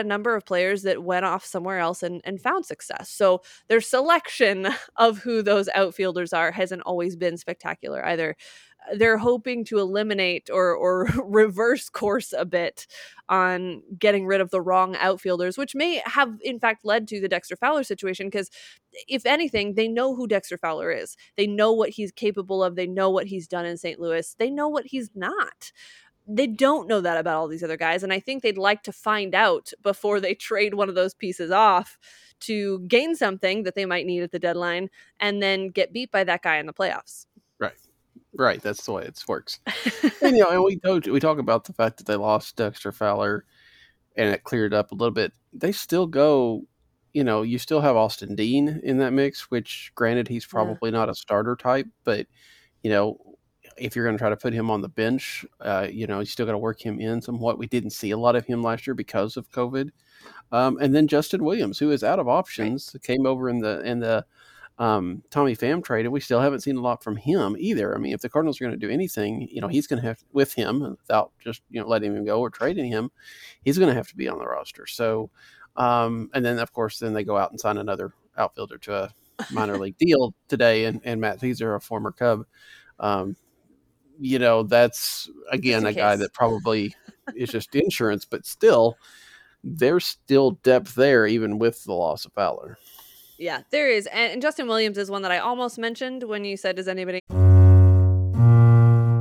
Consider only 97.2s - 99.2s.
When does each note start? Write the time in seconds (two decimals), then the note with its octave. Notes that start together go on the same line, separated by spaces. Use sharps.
97.32 F#2
98.37 A#2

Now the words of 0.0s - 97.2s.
a number of players that went off somewhere else and, and found success. So their selection of who those outfielders are hasn't always been spectacular either. They're hoping to eliminate or or reverse course a bit on getting rid of the wrong outfielders, which may have in fact led to the Dexter Fowler situation. Because if anything, they know who Dexter Fowler is. They know what he's capable of. They know what he's done in St. Louis. They know what he's not they don't know that about all these other guys and i think they'd like to find out before they trade one of those pieces off to gain something that they might need at the deadline and then get beat by that guy in the playoffs right right that's the way it works and, you know and we talk, we talk about the fact that they lost dexter fowler and it cleared up a little bit they still go you know you still have austin dean in that mix which granted he's probably yeah. not a starter type but you know if you're going to try to put him on the bench, uh, you know, you still got to work him in somewhat. We didn't see a lot of him last year because of COVID. Um, and then Justin Williams, who is out of options, right. came over in the in the um, Tommy Pham traded, we still haven't seen a lot from him either. I mean, if the Cardinals are going to do anything, you know, he's going to have with him without just you know letting him go or trading him, he's going to have to be on the roster. So, um, and then of course, then they go out and sign another outfielder to a minor league deal today, and, and Matt Szczur, a former Cub. Um, you know, that's again a guy that probably is just insurance, but still, there's still depth there, even with the loss of Fowler. Yeah, there is. And, and, Justin Williams is one that I almost mentioned when you said, Is anybody